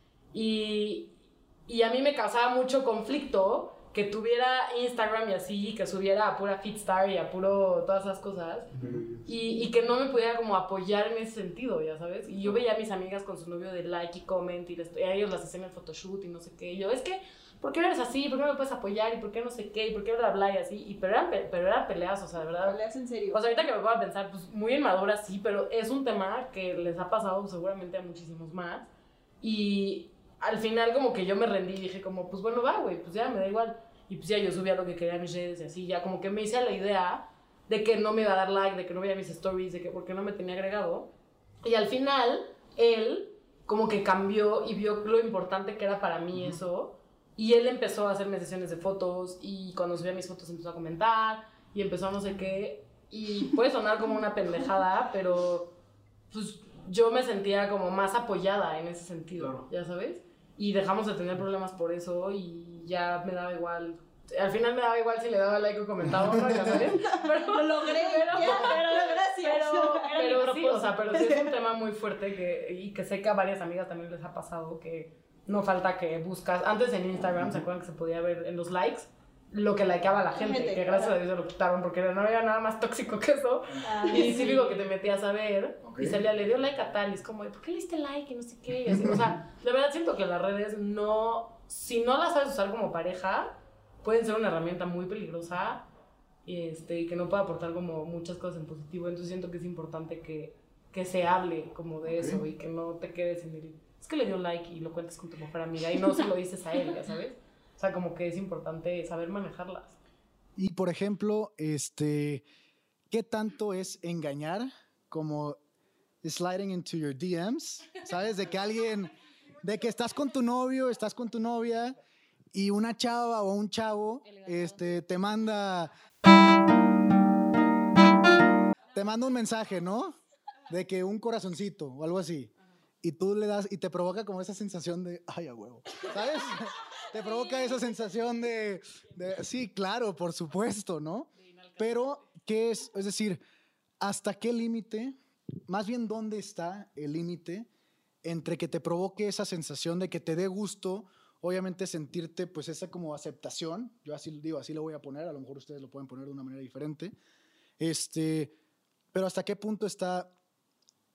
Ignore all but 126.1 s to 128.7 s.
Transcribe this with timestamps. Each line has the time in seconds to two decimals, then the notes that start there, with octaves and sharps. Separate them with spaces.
126.24 G3 E4
126.68 A#3 D#4
127.10 G3
127.54 A#3 D#4
127.96 G3 E4
128.24 F4
128.39 A#3 D#4